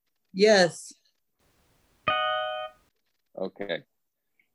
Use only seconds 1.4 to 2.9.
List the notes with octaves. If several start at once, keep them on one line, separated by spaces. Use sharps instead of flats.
D#5 F#5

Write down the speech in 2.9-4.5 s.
Okay.